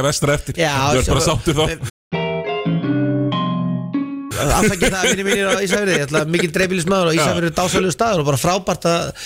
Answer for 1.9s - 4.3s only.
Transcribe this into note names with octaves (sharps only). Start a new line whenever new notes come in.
E2 G4 A#4 E5 A#5
G#4 C5 F5
A2 E3 C#4
C3 G3 C#4 D4
C2 B2 F3 D#5 G#5 C6
C#4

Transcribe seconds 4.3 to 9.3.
Afsakið það minni mínir á Ísafjörði mikil dreifbílismæður og Ísafjörði er dásalegu staður og bara frábært að